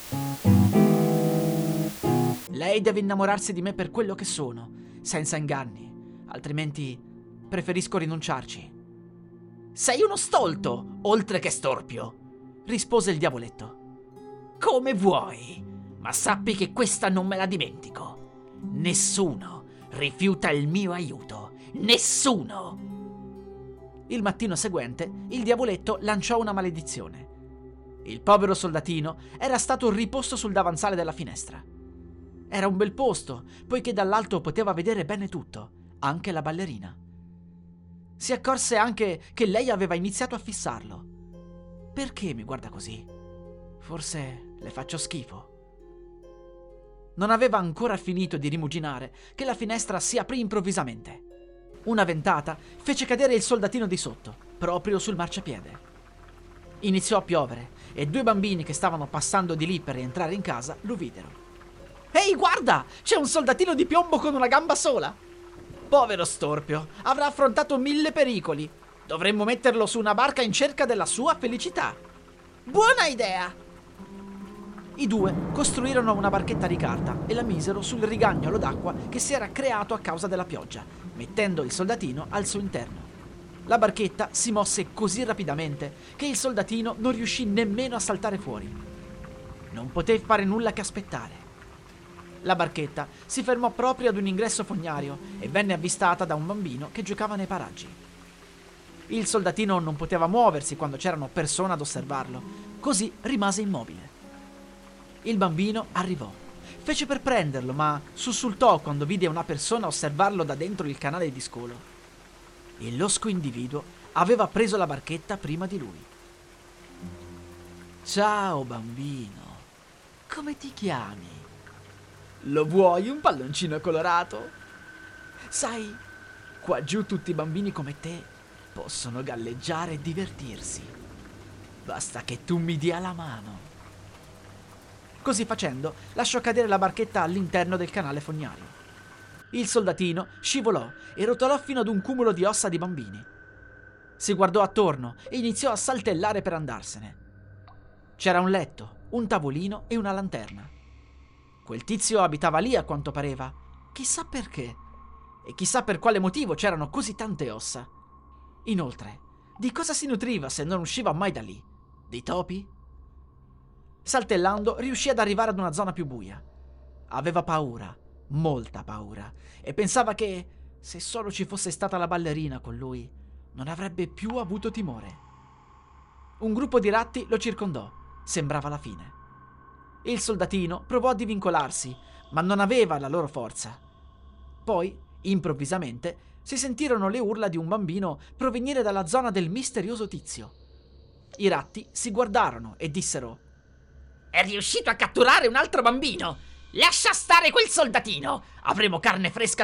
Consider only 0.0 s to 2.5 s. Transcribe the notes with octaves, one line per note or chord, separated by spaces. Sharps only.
C#3
G2 A#2 E3 B3
D#3 E3 G#3 A3 B3 G4
B2 D#3 F4 G#4